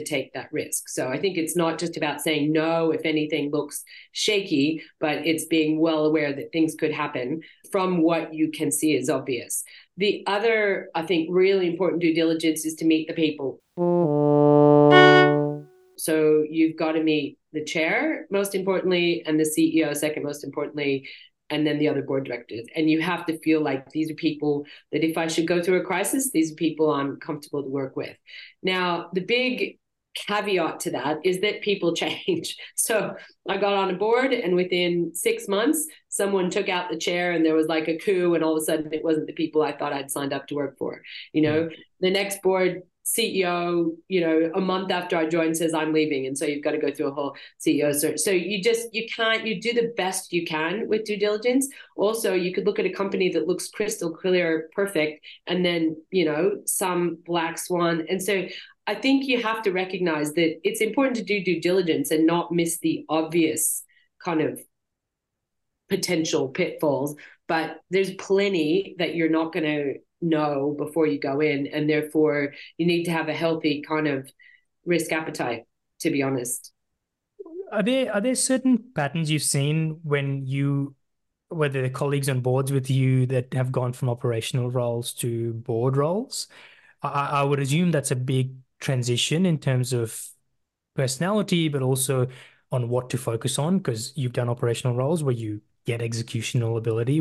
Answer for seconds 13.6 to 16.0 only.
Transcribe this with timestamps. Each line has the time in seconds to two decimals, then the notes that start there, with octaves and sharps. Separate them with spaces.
13.78 F3
14.06 D3
14.91 F#4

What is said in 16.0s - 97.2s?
So you've got to meet the chair, most importantly, and the CEO, second most importantly, and then the other board directors. And you have to feel like these are people that if I should go through a crisis, these are people I'm comfortable to work with. Now, the big caveat to that is that people change. So I got on a board, and within six months, someone took out the chair, and there was like a coup, and all of a sudden, it wasn't the people I thought I'd signed up to work for. You know, mm-hmm. the next board CEO, you know, a month after I joined says I'm leaving. And so you've got to go through a whole CEO search. So you just, you can't, you do the best you can with due diligence. Also, you could look at a company that looks crystal clear, perfect, and then, you know, some black swan. And so I think you have to recognize that it's important to do due diligence and not miss the obvious kind of potential pitfalls. But there's plenty that you're not going to know before you go in and therefore you need to have a healthy kind of risk appetite to be honest. Are there are there certain patterns you've seen when you whether the colleagues on boards with you that have gone from operational roles to board roles? I, I would assume that's a big transition in terms of personality but also on what to focus on because you've done operational roles where you get executional ability,